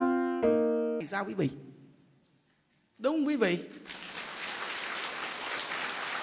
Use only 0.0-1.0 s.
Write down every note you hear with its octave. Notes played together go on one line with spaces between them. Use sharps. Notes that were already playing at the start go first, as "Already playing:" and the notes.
Already playing: C4 F4
A#3 D#4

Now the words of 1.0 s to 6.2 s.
làm sao quý vị? Đúng không quý vị.